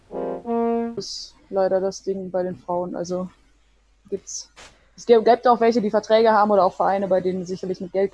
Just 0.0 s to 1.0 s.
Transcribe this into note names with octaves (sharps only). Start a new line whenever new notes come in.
F3 G3 G#3 C4 A#4
A#3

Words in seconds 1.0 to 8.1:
ist leider das Ding bei den Frauen. Also gibt's. Es gibt auch welche, die Verträge haben oder auch Vereine, bei denen sicherlich mit Geld